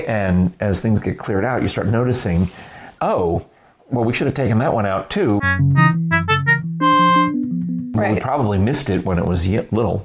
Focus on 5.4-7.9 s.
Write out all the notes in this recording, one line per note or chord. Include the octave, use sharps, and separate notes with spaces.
F#2 C#4
C#3
E3 D#4
E3
F#2 E4
C#3 A4
E3 A#4
E3
D4 C5
F3
D4
B3
F3
B3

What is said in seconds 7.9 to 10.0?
but We probably missed it when it was little.